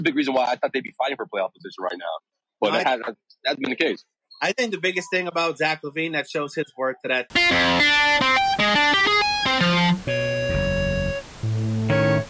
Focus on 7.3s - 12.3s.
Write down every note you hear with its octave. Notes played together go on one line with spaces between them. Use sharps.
F4
F2
D4
C4
G5
G#3
D4
G4
G#4
G#5
C4
F3
B2 C#5
F#1 E2
A2
D#3 C#4 C#5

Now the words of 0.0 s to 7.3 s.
a big reason why I thought they'd be fighting for playoff position right now. But that, has, that hasn't been the case. I think the biggest thing about Zach Levine that shows his worth to that